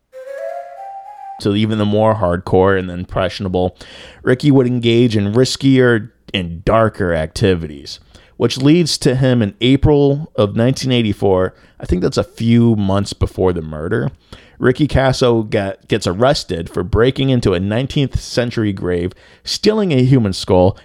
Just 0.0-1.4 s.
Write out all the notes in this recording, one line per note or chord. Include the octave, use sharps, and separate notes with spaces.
C5
C#5
E5
F5
G5
G#5
G5